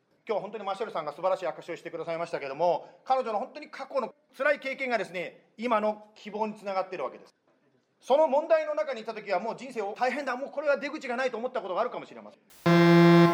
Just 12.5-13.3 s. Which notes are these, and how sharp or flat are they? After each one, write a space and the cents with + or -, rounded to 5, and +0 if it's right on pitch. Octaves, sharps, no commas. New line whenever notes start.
F3 -45 C5 +0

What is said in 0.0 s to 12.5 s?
今日は本当にマシュルさんが素晴らしい証しをしてくださいましたけれども、彼女の本当に過去の辛い経験がですね、今の希望につながっているわけです。その問題の中にいた時はもう人生を大変だ、もうこれは出口がないと思ったことがあるかもしれません。